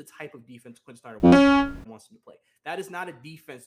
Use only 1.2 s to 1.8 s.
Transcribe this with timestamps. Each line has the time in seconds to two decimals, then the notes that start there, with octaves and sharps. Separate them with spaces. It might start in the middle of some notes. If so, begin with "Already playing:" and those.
1.24 F2
1.32 C#4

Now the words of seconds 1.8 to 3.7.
wants them to play. That is not a defense